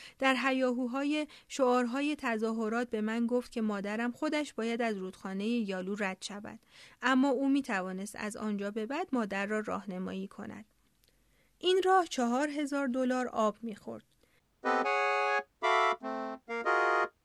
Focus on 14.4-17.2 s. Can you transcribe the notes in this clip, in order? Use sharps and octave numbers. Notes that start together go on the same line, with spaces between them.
B3 C4 G4 A4 B4 D#5
G#4 C#5 F#5 G#5
F#4 A4 E5 F5 B5 D6
A3 C4
A#3 A#4 F5
F4 F#4 G#4 A#4 D#5